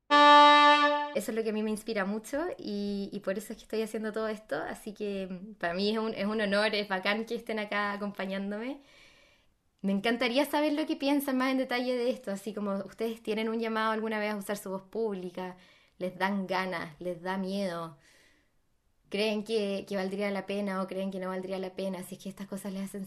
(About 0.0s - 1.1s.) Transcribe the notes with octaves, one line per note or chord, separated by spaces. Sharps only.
D4